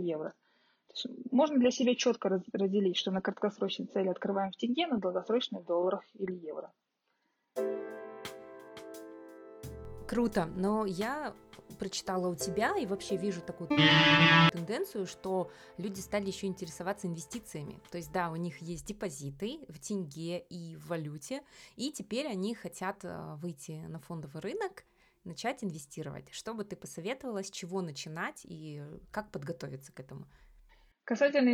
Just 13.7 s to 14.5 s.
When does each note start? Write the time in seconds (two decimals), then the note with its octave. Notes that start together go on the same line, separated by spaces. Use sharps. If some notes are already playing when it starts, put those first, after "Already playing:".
Already playing: D4
13.78 D#3
13.89 E3
14.20 E3